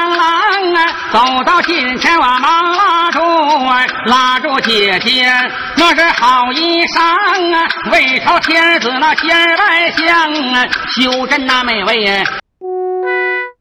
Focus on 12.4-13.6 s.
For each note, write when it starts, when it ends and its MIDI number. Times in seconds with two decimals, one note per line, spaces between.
12.63 13.43 66
13.05 13.47 71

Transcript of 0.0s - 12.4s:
螂啊，走到近前我忙拉住啊，拉住姐姐，那是好衣裳啊，为朝天儿子那仙儿来香啊，修真那美味，